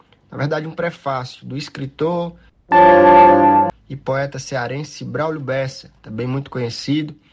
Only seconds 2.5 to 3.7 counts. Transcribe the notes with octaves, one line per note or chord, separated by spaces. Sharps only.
G2 E3 F3 D4 C#5 A5